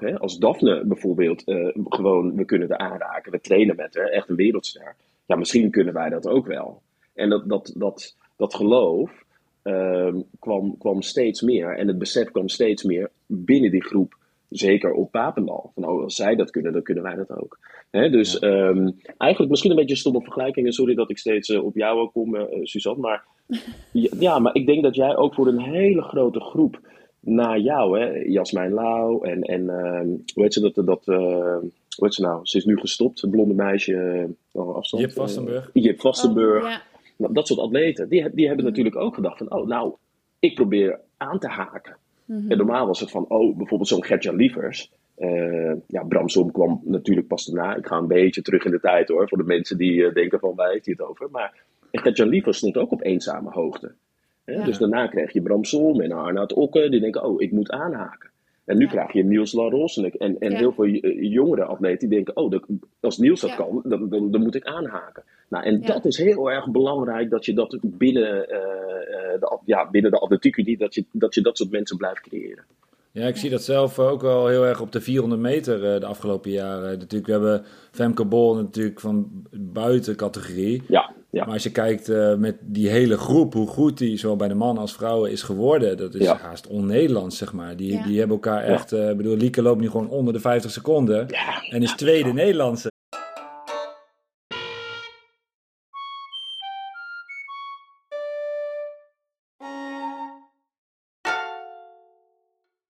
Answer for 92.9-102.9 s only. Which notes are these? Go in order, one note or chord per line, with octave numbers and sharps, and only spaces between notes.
G#4 E5
D3
A3 D4 A#4 C#5
A#4 B5
C#6
G7
G5
F6
C#7
C#6
D5
C#4 A#5
F#4 A4 F5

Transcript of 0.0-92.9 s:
Hè? Als Daphne bijvoorbeeld uh, gewoon, we kunnen er aanraken, we trainen met haar, echt een wereldster. Ja, misschien kunnen wij dat ook wel. En dat, dat, dat, dat geloof uh, kwam, kwam steeds meer en het besef kwam steeds meer binnen die groep. Zeker op Papendal. Van, oh, als zij dat kunnen, dan kunnen wij dat ook. Hè? Dus ja. um, eigenlijk misschien een beetje stomme vergelijkingen. Sorry dat ik steeds uh, op jou kom, uh, Suzanne. Maar ja, maar ik denk dat jij ook voor een hele grote groep na jou, hè, Jasmijn Lau en, en uh, hoe heet ze dat, dat uh, hoe heet ze nou, ze is nu gestopt, het blonde meisje, uh, afstand. Jip Vastenburg. Jip Vastenburg. Oh, ja. Nou, dat soort atleten, die, die hebben mm. natuurlijk ook gedacht van, oh nou, ik probeer aan te haken. Mm -hmm. En normaal was het van, oh, bijvoorbeeld zo'n Gertjan Lievers. ja, Bramsom kwam natuurlijk pas daarna. Ik ga een beetje terug in de tijd hoor, voor de mensen die denken van, waar heeft hij het over? Maar Gertjan Lievers stond ook op eenzame hoogte. Ja. Dus daarna krijg je Bram Solm en Arnoud Okke, die denken, oh, ik moet aanhaken. En nu ja. krijg je Niels Laros en, en, en heel veel jongere atleten die denken, oh, dat, als Niels dat kan, dan, dan, dan, moet ik aanhaken. Nou, en dat is heel erg belangrijk, dat je dat binnen, uh, de, ja, binnen de atletiek dat je, dat je dat soort mensen blijft creëren. Ja, ik zie dat zelf ook wel heel erg op de 400 meter de afgelopen jaren. Natuurlijk, we hebben Femke Bol natuurlijk van buiten categorie. Ja. Ja. Maar als je kijkt uh, met die hele groep, hoe goed die zowel bij de mannen als vrouwen is geworden, dat is ja. haast on-Nederlands, zeg maar. Die, ja. die hebben elkaar echt, ik uh, bedoel, Lieke loopt nu gewoon onder de 50 seconden en is tweede Nederlandse.